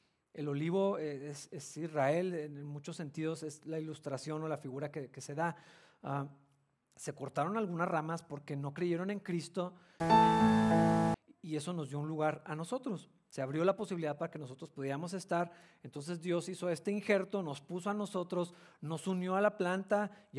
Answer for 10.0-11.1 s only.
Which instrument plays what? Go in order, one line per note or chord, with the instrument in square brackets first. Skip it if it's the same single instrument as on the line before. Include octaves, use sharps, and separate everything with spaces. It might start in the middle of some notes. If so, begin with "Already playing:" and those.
Already playing: [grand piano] E3
A3 A5
A2
E3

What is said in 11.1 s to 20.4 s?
y eso nos dio un lugar a nosotros. Se abrió la posibilidad para que nosotros pudiéramos estar. Entonces Dios hizo este injerto, nos puso a nosotros, nos unió a la planta y